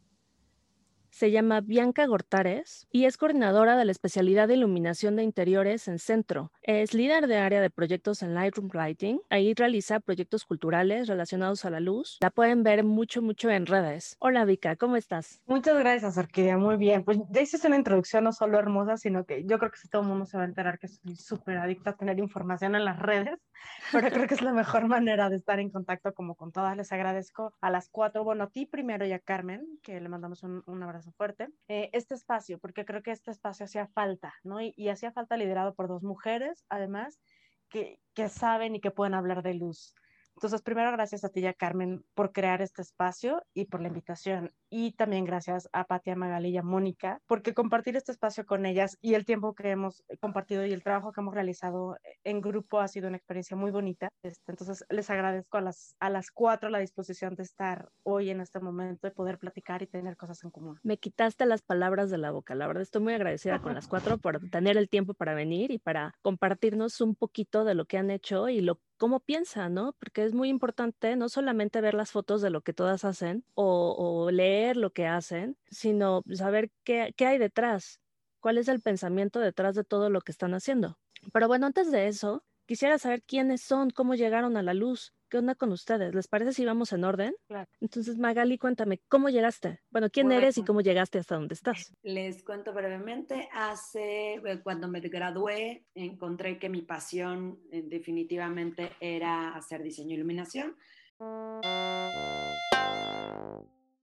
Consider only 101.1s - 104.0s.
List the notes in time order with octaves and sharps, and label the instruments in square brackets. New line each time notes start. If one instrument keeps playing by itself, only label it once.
[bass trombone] A3
[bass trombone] F#3 [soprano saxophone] F5
[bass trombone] D2
[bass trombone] G#1 [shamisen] C4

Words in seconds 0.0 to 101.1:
se llama Bianca Gortares y es coordinadora de la especialidad de iluminación de interiores en Centro. Es líder de área de proyectos en Lightroom Lighting. Ahí realiza proyectos culturales relacionados a la luz. La pueden ver mucho, mucho en redes. Hola, Vika, ¿cómo estás? Muchas gracias, Orquídea. Muy bien. Pues ya hiciste una introducción no solo hermosa, sino que yo creo que si todo el mundo se va a enterar que soy súper adicta a tener información en las redes, pero creo que es la mejor manera de estar en contacto como con todas. Les agradezco a las cuatro, bueno, a ti primero y a Carmen, que le mandamos un, un abrazo fuerte, eh, este espacio, porque creo que este espacio hacía falta, ¿no? Y, y hacía falta liderado por dos mujeres, además, que, que saben y que pueden hablar de luz. Entonces, primero, gracias a ti, ya Carmen, por crear este espacio y por la invitación. Y también gracias a Patia Magali y a Mónica, porque compartir este espacio con ellas y el tiempo que hemos compartido y el trabajo que hemos realizado en grupo ha sido una experiencia muy bonita. Este, entonces, les agradezco a las, a las cuatro la disposición de estar hoy en este momento, de poder platicar y tener cosas en común. Me quitaste las palabras de la boca. La verdad, estoy muy agradecida con las cuatro por tener el tiempo para venir y para compartirnos un poquito de lo que han hecho y lo cómo piensa, ¿no? Porque es muy importante no solamente ver las fotos de lo que todas hacen o, leer lo que hacen, sino saber qué, qué hay detrás, cuál es el pensamiento detrás de todo lo que están haciendo. Pero bueno, antes de eso, quisiera saber quiénes son, cómo llegaron a la luz, ¿Qué onda con ustedes? ¿Les parece si vamos en orden? Claro. Entonces, Magali, cuéntame, ¿cómo llegaste? Bueno, ¿quién Bueno. eres y cómo llegaste hasta donde estás? Les cuento brevemente, hace, eh, cuando me gradué, encontré que mi pasión eh, definitivamente era hacer diseño e iluminación.